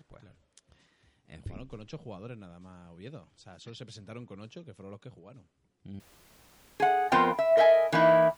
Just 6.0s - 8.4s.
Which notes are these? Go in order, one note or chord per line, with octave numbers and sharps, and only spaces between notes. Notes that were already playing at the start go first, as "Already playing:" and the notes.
G#4 F#5
F2 B3 F4 A#4 C5 G5
E5
A#4 D#5 E5 F#5 G#5
E3 A#3 D#4 E4